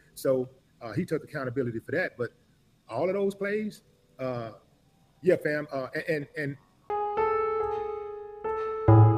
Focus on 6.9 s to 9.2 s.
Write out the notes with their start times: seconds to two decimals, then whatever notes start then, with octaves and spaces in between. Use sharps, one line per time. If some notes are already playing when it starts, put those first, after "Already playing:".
Already playing: G#4
7.17 A4
7.60 G#4
8.44 A4
8.88 A2 G#4